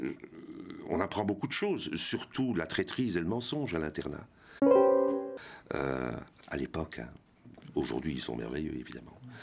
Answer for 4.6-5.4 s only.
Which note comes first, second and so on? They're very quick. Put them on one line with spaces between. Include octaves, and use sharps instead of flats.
C#4 B4 C5 G4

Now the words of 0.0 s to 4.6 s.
on apprend beaucoup de choses, surtout la traîtrise et le mensonge à l'internat.